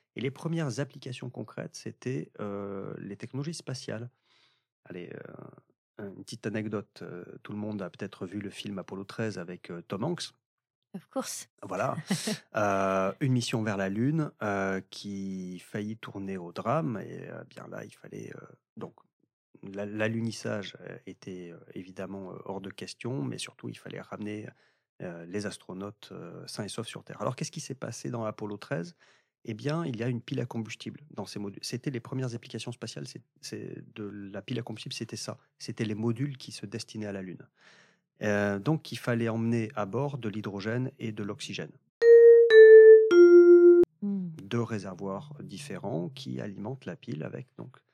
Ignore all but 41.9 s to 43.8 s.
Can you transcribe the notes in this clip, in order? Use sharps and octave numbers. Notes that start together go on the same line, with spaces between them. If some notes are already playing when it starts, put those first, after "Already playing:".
A#4
A4
F4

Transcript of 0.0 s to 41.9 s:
Et les premières applications concrètes, c'était euh, les technologies spatiales. Allez, une petite anecdote. Tout le monde a peut-être vu le film Apollo 13 avec Tom Hanks. Of course. Voilà. une mission vers la Lune qui faillit tourner au drame. Et bien là, il fallait. donc, l'alunissage était évidemment hors de question, mais surtout, il fallait ramener les astronautes sains et saufs sur Terre. Alors, qu'est-ce qui s'est passé dans Apollo 13 eh bien, il y a une pile à combustible dans ces modules. C'était les premières applications spatiales c'est, de la pile à combustible, c'était ça. C'était les modules qui se destinaient à la Lune. Euh, donc, il fallait emmener à bord de l'hydrogène et de l'oxygène.